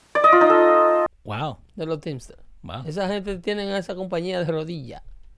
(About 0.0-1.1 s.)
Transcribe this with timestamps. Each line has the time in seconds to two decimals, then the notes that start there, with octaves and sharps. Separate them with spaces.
0.15 D5
0.24 D#5
0.32 F4
0.41 D#4
0.50 A4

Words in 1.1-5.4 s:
Wow. de los Teamsters. Wow. Esa gente tiene esa compañía de rodilla.